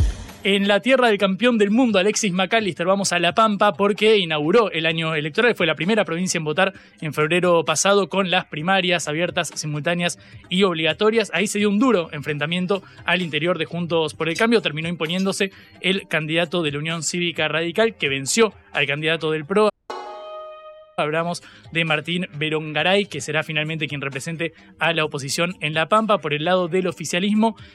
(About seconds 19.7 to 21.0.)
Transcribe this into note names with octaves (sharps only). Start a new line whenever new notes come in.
F#4 G#4 C#6
D#5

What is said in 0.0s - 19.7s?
En la tierra del campeón del mundo, Alexis McAllister, vamos a La Pampa porque inauguró el año electoral. Fue la primera provincia en votar en febrero pasado con las primarias abiertas, simultáneas y obligatorias. Ahí se dio un duro enfrentamiento al interior de Juntos por el Cambio. Terminó imponiéndose el candidato de la Unión Cívica Radical que venció al candidato del PRO.